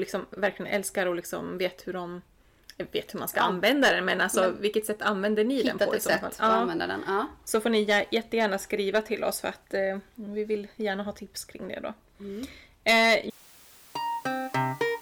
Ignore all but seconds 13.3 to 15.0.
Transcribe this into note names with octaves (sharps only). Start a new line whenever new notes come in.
A#5
C4
C3
A#4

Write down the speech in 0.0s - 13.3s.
liksom verkligen älskar och liksom vet hur de vet hur man ska Ja. använda den, men alltså Men- vilket sätt använder ni den på ett sätt att Ja. använda den. Ja. Så får ni jä- jättegärna skriva till oss för att eh, vi vill gärna ha tips kring det då. Eh,